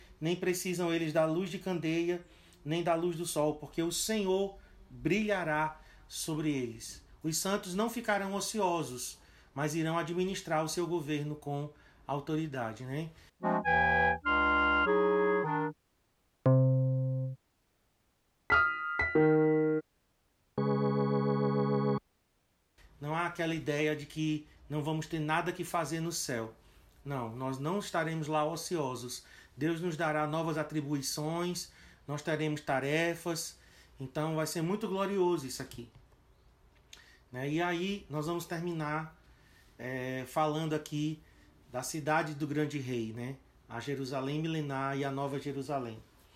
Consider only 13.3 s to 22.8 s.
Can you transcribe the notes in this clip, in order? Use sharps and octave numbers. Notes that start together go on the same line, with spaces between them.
F3 G#3 A3 C4 D4 F#4
D#2 E3 B4 G5 G#5
C#2 D4 C6 F6
F#3 D#4 E4 G#4
D#3 D4
C3
D#6 F6 B6
B6
D#3
C#3 G#3 G#4 B4 C#6